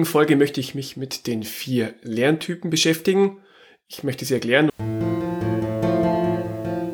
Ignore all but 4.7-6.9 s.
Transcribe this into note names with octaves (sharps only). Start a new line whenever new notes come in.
A2
F3
F3
A2
A2
F3 A3
F3
A2
A2
F3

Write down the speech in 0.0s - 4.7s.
Folge möchte ich mich mit den vier Lerntypen beschäftigen. Ich möchte sie erklären